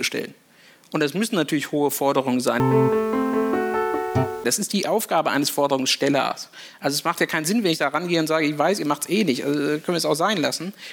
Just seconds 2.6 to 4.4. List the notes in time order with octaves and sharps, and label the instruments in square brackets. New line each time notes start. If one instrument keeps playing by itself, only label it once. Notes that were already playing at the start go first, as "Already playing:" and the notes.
Already playing: [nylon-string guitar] C3 [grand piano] A4
[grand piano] A3
A3
C4
A3
F#4
A4
F#4
[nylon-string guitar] C3 [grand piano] A4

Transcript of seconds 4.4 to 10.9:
Das ist die Aufgabe eines Forderungsstellers. Also es macht ja keinen Sinn, wenn ich da rangehe und sage, ich weiß, ihr macht es eh nicht, also können wir es auch sein lassen,